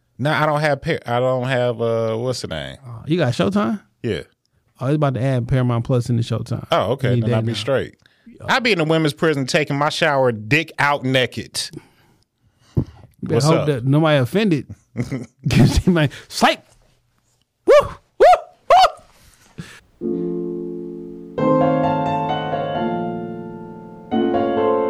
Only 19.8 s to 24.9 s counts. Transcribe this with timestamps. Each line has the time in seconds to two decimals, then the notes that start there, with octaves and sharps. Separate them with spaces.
20.01 F3 A3 C#4 F4
21.38 D#3 A3 C4 D#4 A4 C5
21.61 C#5 F5
21.83 F5 A5
22.06 F5 A5
22.29 D#5 F#5
22.52 C#5 F5
22.75 A#2 F3 A3 F5 A5
24.11 A#2 A3 C#4 F4 D#5 F#5
24.34 C#5 F5
24.57 A4 C5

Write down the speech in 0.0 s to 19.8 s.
No, I don't have. Par- I don't have. Uh, what's the name? You got Showtime? Yeah. Oh, it's about to add Paramount Plus in the Showtime. Oh, okay. Any Then day I'll be now. straight. I'll be in the women's prison taking my shower, dick out naked. Better What's hope up? that nobody offended. Cause they might slap. Woo, woo, woo.